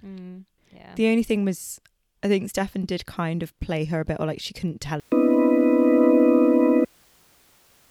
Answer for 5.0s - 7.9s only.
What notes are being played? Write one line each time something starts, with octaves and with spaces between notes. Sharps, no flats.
B3 C4 D4 E4 B4 D#5